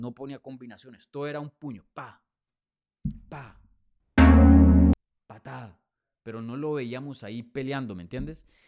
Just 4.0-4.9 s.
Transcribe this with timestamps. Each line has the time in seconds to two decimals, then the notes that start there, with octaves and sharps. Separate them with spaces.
4.18 D#2 F#3 A3 A#3 C4 C#4